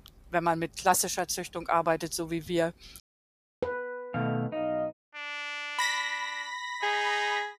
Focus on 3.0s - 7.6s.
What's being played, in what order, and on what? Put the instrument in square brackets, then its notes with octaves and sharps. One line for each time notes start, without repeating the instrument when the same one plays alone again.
[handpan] B4
[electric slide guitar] B2 D#3 F5 [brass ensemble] A3
[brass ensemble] B1 D#5 F5 [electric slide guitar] D#4
[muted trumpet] D4
[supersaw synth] B5 A#6 B6
[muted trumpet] D#4 [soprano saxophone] G#4